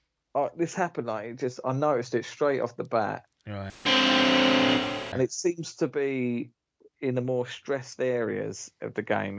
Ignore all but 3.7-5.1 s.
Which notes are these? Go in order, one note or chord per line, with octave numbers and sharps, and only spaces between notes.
D3 C4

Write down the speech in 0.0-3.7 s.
uh, this happened. Like, just I noticed it straight off the bat, right.